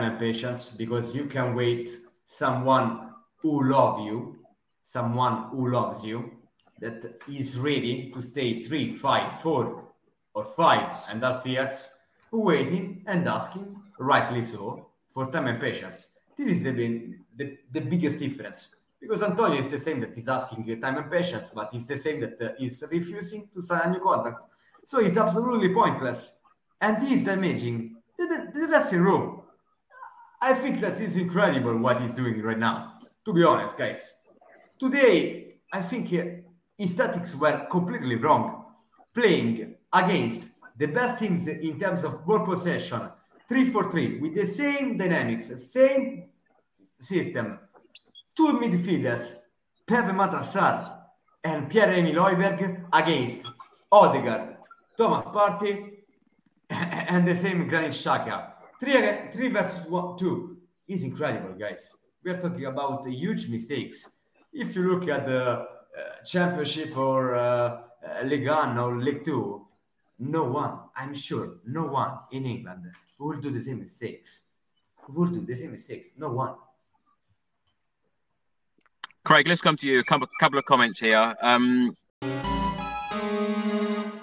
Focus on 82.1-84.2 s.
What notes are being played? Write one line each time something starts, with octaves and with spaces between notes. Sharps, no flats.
C3 C#4
A1 G3 B5
G#5 E6
G#3 A3 G#4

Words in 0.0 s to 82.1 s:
and patience because you can wait someone who love you, someone who loves you, that is ready to stay three, five, four, or five and half years, waiting and asking, rightly so, for time and patience. This is the, the, the biggest difference because Antonio is the same that he's asking time and patience, but he's the same that uh, is refusing to sign a new contract. So it's absolutely pointless, and he's damaging the, the, the dressing room. I think that is incredible what he's doing right now. To be honest, guys, today I think uh, his tactics were completely wrong. Playing against the best teams in terms of ball possession, three for three, with the same dynamics, same system, two midfielders, Pape Matar Sarr and Pierre-Emile Højbjerg against Odegaard, Thomas Partey, and the same Granit Xhaka. Three, three versus one, two is incredible, guys. We are talking about huge mistakes. If you look at the uh, Championship or uh, Ligue 1 or League 2, no one, I'm sure, no one in England will do the same mistakes. Will do the same mistakes. No one. Craig, let's come to you. A couple, of comments here. Um,